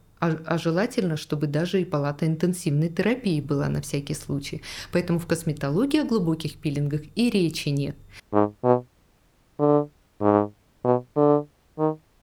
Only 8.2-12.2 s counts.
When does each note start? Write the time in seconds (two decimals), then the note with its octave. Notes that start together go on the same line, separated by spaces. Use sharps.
8.33 G#2
8.64 B2
9.59 D3
10.22 G#2
10.84 B2
11.17 D3
11.79 D#3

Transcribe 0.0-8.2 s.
а, а желательно, чтобы даже и палата интенсивной терапии была на всякий случай. Поэтому в косметологии о глубоких пилингах и речи нет.